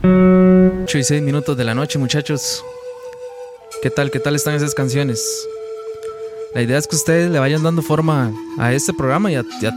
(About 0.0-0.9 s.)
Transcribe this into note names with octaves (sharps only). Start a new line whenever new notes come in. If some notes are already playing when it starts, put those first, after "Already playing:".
F#3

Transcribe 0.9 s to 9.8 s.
8 y 6 minutos de la noche, muchachos. ¿Qué tal? ¿Qué tal están esas canciones? La idea es que ustedes le vayan dando forma a este programa y a, a